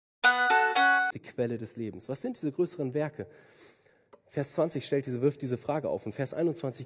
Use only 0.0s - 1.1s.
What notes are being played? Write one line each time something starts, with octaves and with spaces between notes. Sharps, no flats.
B3 F#5
F#4 A4
C#4 F#5